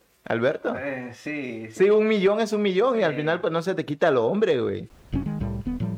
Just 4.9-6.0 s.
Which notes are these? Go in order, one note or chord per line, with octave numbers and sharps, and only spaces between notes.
F#1 F#2 C3 C#4
D#3 G#3
C2 A2 G3
D#1 B3
A2 F3 G3